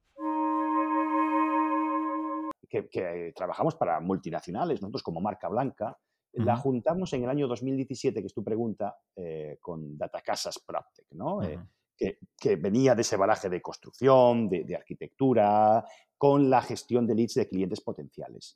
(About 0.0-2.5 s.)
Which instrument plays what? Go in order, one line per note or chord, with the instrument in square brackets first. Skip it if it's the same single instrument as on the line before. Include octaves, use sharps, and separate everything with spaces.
[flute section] D#4 C#5 C6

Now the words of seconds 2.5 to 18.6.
que, trabajamos para multinacionales, nosotros como marca blanca. La juntamos en el año 2017, que es tu pregunta, eh, con Datacasas Practec, ¿no? Eh, que, venía de ese baraje de construcción, de, arquitectura, con la gestión de leads de clientes potenciales.